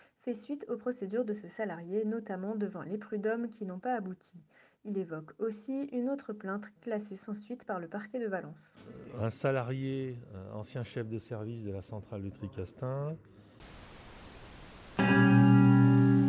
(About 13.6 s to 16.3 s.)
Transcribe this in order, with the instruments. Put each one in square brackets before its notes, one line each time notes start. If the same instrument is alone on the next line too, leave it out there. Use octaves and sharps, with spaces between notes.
[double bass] A#1 B2 [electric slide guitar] G3 C#4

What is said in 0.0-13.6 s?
fait suite aux procédures de ce salarié, notamment devant les prud'hommes qui n'ont pas abouti. Il évoque aussi une autre plainte classée sans suite par le parquet de Valence. Un salarié, ancien chef de service de la centrale du Tricastin,